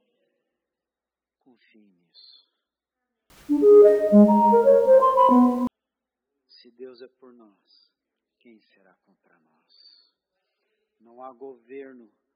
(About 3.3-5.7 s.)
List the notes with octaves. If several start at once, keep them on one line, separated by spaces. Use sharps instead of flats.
D4
G#4
D#5
G#3
A#5
A#4
C#5
C5
C6
B5
B3